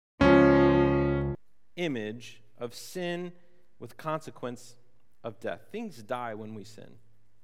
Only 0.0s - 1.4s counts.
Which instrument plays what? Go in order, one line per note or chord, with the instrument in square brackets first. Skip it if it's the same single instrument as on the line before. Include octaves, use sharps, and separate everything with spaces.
[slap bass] C#2 [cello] F3 [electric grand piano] C#4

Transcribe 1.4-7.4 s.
image of sin with consequence of death. Things die when we sin,